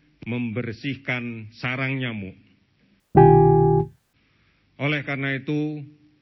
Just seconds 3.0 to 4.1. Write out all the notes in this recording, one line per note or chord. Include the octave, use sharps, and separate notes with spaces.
C2 B2 D#3 F4 G4 G#5